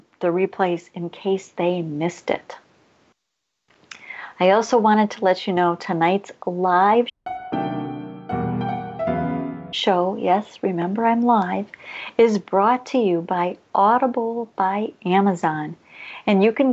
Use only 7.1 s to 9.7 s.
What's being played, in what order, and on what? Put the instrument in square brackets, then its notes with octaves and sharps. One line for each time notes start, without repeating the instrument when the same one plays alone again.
[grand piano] F#5
C3 D#3 F#3 A3 D4 G5
E2 B2 G3 A#3 F#5
G5
F#5
E5
E2 C#3 F#3 B3 F5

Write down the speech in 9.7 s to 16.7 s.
show, yes, remember I'm live, is brought to you by Audible by Amazon. And you can